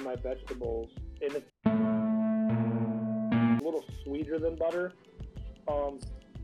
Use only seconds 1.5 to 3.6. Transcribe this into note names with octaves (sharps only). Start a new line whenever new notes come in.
A#2 A3
A#2
A#2 A#3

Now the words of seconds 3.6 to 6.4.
a little sweeter than butter. Um,